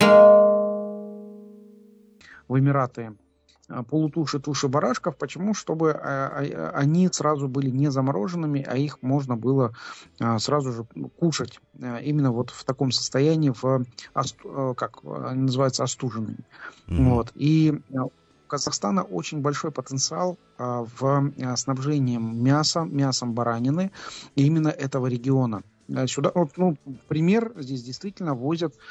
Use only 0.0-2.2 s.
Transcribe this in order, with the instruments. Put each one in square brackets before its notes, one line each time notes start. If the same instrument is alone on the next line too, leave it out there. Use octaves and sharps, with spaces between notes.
[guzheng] G#3 A#3